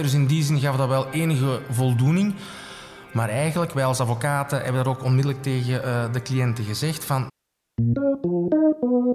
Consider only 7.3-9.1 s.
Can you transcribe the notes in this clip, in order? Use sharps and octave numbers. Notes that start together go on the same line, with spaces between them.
A#2
C#4
F3
D#4
B3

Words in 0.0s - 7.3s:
Dus in die zin gaf dat wel enige voldoening. Maar eigenlijk, wij als advocaten hebben daar ook onmiddellijk tegen uh, de cliënten gezegd van